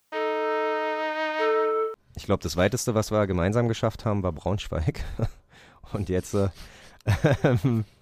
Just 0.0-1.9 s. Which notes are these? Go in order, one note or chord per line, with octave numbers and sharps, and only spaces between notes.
D#4 A4
A4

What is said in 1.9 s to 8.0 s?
ich glaube, das weiteste, was wir gemeinsam geschafft haben, war Braunschweig. Und jetzt, äh, ähm,